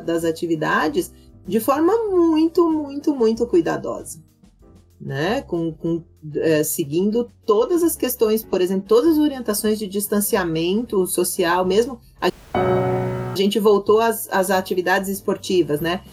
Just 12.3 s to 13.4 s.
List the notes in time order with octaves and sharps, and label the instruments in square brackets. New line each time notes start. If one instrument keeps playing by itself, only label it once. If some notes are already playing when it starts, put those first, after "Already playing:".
[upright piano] C#2 B2 F#3 F#5